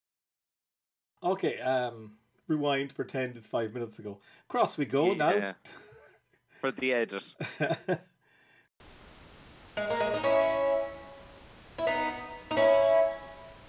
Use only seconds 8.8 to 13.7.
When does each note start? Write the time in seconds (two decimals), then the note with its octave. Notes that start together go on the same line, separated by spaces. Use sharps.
9.77 G#3
9.90 A#3
10.00 G#3
10.14 D#4
10.24 C#4 E4
11.78 E4
11.87 B3 D#4
12.51 D#4
12.57 C#4 E4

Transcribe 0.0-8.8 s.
Okay. Um, rewind. Pretend it's five minutes ago. Cross we go now. Yeah. For the edit.